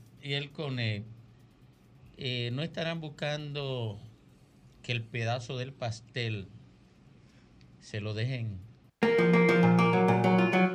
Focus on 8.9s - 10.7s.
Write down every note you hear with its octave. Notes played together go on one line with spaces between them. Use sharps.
A#3
F3
A#3
F3
A#2
A#3
F#3
A#2
F#3
F4
F#3